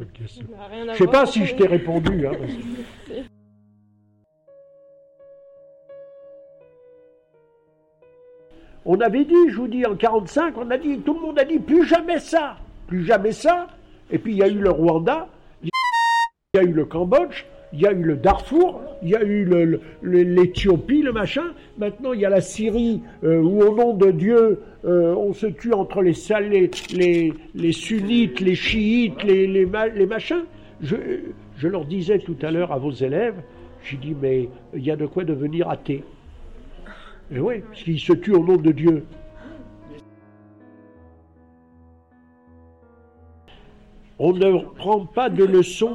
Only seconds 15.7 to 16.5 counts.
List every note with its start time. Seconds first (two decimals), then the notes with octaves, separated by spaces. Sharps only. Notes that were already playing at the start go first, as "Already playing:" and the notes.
15.74 C6
15.83 B5
15.92 A#5